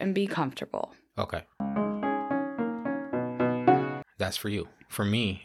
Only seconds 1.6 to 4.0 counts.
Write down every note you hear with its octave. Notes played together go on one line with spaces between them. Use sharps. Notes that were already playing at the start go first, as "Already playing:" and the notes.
Already playing: C#2
G#3
C#4 G#4
C#4
A#3
C#4
B2
B2
C#3 F#4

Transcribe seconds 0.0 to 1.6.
and be comfortable. Okay.